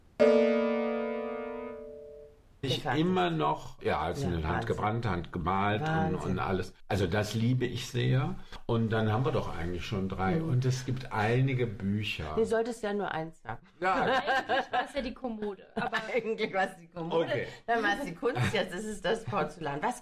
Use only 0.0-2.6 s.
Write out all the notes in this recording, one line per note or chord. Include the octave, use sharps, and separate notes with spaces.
A#3 B3 A4 D5 D#5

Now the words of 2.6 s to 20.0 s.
ich immer noch, ja, also Ja, Hand gebrannt, Hand gemalt und, und alles. Also das liebe ich sehr. Und dann haben wir doch eigentlich schon drei. Mhm. Und es gibt einige Bücher. Du solltest ja nur eins sagen. Ja, Eigentlich war es ja die Kommode. Aber Eigentlich war es die Kommode, Okay. dann war es die Kunst, jetzt ist es das Porzellan. Was